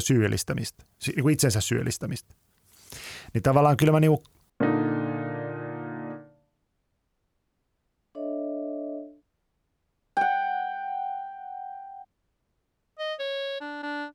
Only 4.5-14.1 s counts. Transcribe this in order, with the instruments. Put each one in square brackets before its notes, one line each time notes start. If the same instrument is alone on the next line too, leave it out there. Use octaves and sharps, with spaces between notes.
[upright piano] A#2 D3 D4 D#4
[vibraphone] D4 A4 C#5 D#5 E5
[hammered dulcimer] F#5 G5
[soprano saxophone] D#5
C#5
D4
D4